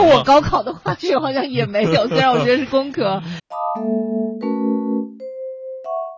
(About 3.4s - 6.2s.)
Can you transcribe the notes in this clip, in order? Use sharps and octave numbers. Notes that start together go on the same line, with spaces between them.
D#5 F5 A5 B5 D6 D#6
G#3 A#3 A4 E5
A3 C#4 F#4 A#4 B4
C5
E5 F#5 C#6